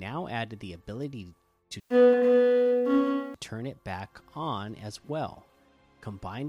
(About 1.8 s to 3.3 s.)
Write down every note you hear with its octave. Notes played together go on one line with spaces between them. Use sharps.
B3
B3
C#4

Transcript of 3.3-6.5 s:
turn it back on as well. Combined